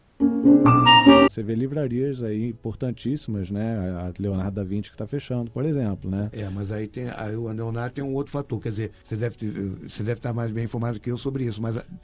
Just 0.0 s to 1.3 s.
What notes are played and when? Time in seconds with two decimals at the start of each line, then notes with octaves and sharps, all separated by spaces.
0.20 A#3 C#4
0.43 C#3 C4 D4
0.64 B1 D6 E7
0.85 A#5
1.06 D#2 C#4 G4